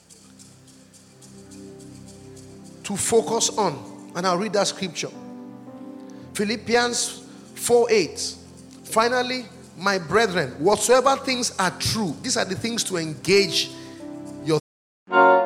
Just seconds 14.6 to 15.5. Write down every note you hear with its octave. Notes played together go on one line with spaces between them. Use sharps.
F#3 A#3 C#4 F4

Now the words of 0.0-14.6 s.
to focus on. And I'll read that scripture. Philippians 4 8. Finally, my brethren, whatsoever things are true, these are the things to engage your